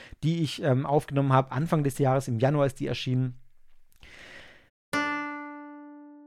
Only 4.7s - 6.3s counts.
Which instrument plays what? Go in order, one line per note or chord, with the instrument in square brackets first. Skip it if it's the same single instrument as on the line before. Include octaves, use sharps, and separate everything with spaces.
[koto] D4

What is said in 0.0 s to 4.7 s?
die ich ähm, aufgenommen habe. Anfang des Jahres, im Januar ist die erschienen.